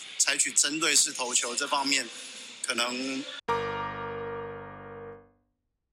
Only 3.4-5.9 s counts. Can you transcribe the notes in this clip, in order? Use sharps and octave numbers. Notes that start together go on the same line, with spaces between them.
G1 A#4 A#5 D6